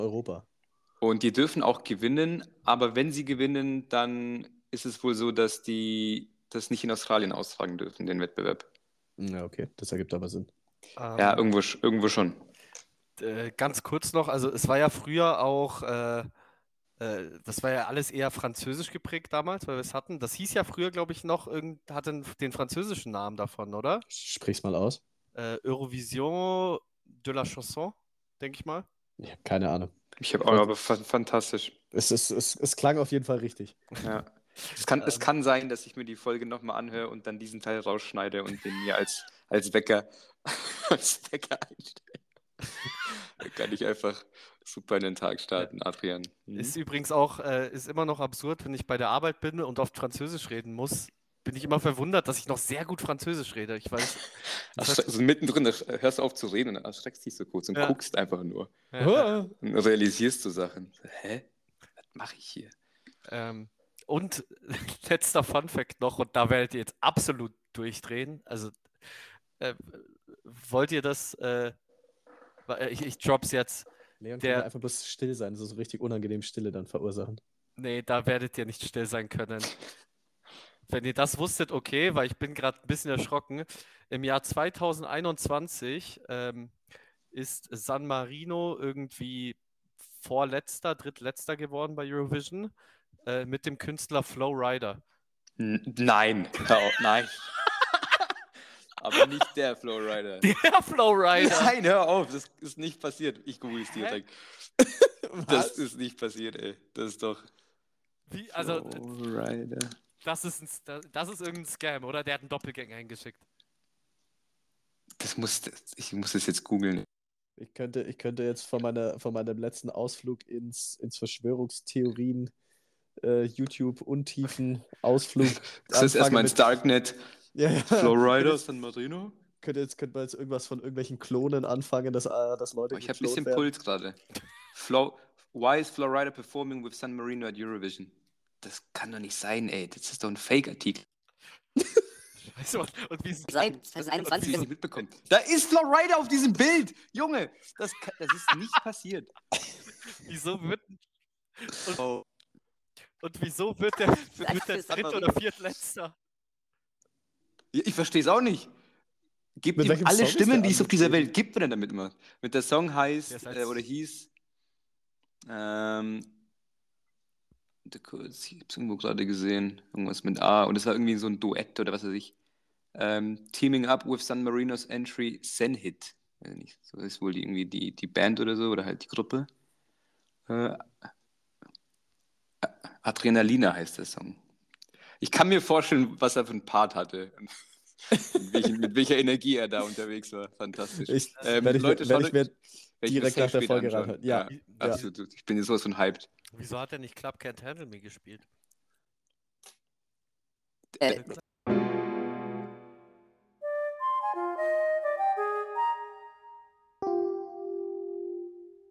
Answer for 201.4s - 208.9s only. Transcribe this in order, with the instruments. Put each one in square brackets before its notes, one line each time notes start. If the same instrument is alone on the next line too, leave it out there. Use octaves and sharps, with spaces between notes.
[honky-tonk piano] B2 G3 G#3 F4
[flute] D5
C6
G#5
F4
D#5
D5
G5
G#4
A#5
[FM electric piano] F4 G4